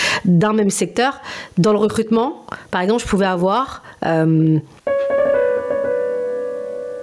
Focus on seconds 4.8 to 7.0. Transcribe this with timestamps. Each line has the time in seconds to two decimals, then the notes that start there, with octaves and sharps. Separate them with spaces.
4.87 C#5
5.10 C#5
5.18 D5
5.25 C#5
5.34 B4
5.57 B4
5.70 C#5
5.84 B4